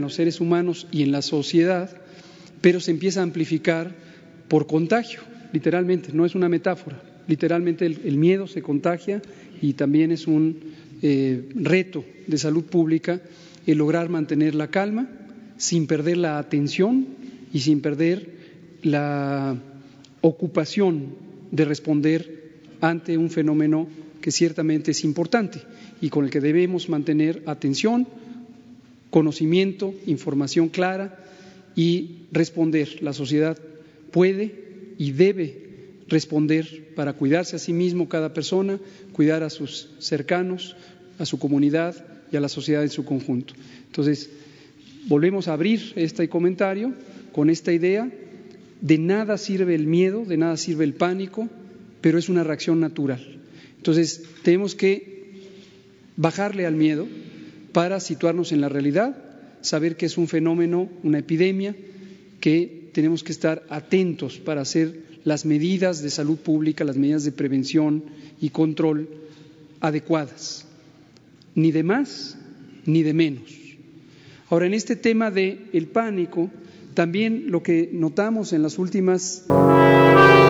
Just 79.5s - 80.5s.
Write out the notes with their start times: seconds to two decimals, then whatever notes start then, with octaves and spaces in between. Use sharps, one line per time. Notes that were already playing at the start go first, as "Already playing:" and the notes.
Already playing: F#2 C#3 E3
79.69 E4
80.16 G4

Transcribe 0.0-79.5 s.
los seres humanos y en la sociedad, pero se empieza a amplificar por contagio, literalmente, no es una metáfora. Literalmente el, miedo se contagia y también es un eh, reto de salud pública el lograr mantener la calma sin perder la atención y sin perder la ocupación de responder ante un fenómeno que ciertamente es importante y con el que debemos mantener atención, conocimiento, información clara y responder. La sociedad puede y debe responder para cuidarse a sí mismo cada persona, cuidar a sus cercanos, a su comunidad y a la sociedad en su conjunto. Entonces, volvemos a abrir este comentario con esta idea. De nada sirve el miedo, de nada sirve el pánico, pero es una reacción natural. Entonces, tenemos que bajarle al miedo para situarnos en la realidad, saber que es un fenómeno, una epidemia, que tenemos que estar atentos para hacer las medidas de salud pública, las medidas de prevención y control adecuadas, ni de más ni de menos. Ahora, en este tema del el pánico, también lo que notamos en las últimas